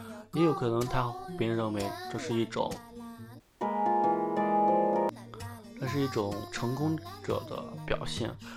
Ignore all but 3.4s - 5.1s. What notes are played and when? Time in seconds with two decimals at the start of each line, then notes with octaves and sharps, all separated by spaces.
3.61 G#3 A#3 A#4 B4
3.86 F4
4.04 E3
4.36 G#3 D5 E5
4.68 F3
4.93 F4 A#4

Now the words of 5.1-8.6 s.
这是一种成功者的表现，